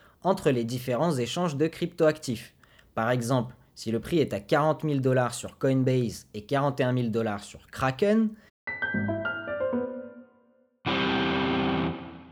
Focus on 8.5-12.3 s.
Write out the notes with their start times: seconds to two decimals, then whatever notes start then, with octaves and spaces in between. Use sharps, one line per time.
8.67 B6
8.82 G6
8.94 G#1
9.08 E4
9.25 F6
9.47 D5
9.60 C5
9.73 B3
10.86 E2 E3 G3 C4